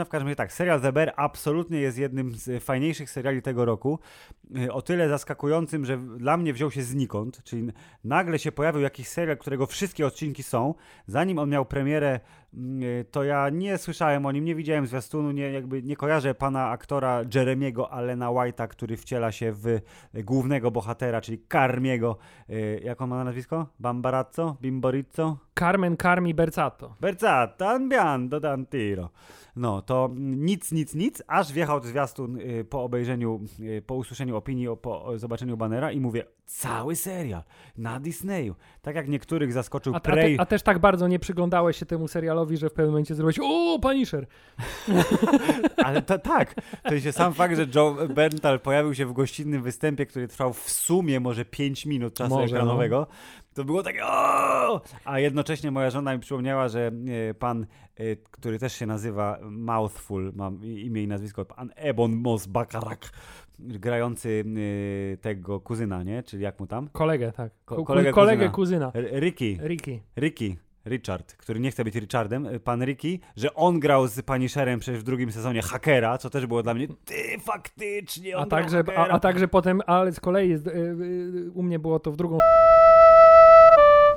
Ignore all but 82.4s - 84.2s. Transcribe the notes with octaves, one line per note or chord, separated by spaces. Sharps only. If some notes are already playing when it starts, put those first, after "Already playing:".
Already playing: E5
E5
D5